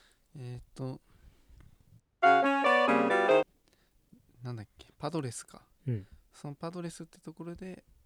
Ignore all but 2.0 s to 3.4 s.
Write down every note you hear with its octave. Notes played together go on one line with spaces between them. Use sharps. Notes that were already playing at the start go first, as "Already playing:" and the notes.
C#3 F#4 F5
C#4
B3 C#5 D5
C#3 G3 A#3 C4 G#4
G3 B3 F4 F#4 D5
D#3 E4 G#4 C5